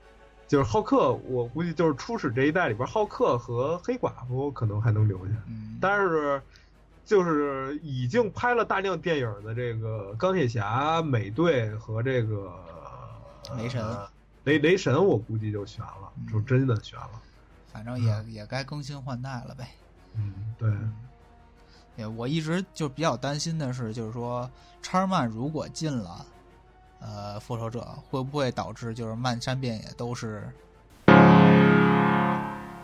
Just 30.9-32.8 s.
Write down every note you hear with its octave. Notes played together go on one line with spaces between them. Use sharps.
G#2 C#3 F3 G#3